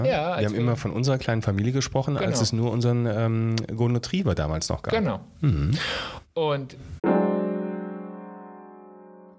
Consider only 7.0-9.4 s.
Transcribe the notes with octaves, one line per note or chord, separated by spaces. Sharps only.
F#3 G#3 C4 D4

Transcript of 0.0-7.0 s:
Ja, haben immer von unserer kleinen Familie gesprochen, genau. als es nur unseren ähm, Golden Retriever damals noch gab. Genau. Mhm. Und